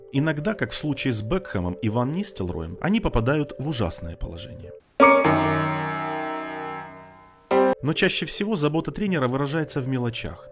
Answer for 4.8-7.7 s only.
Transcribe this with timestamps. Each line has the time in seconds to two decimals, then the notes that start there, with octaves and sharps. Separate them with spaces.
5.00 C#4 A#4 D6 C#7
5.24 F#2 D#3
7.51 G3 C4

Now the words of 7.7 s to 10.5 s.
Но чаще всего забота тренера выражается в мелочах.